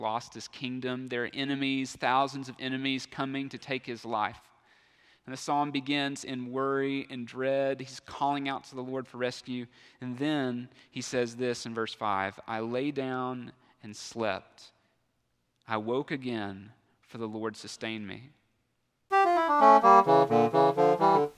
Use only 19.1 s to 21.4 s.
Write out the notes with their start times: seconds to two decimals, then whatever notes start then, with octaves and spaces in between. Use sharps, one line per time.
19.12 G4
19.25 F4
19.36 E4
19.48 D4
19.61 A3 C#4
19.83 G3 A#3
20.06 C#3 E3
20.29 A#2 D3
20.53 C#3 E3
20.76 D3 F3
20.99 E3 G3
21.14 D3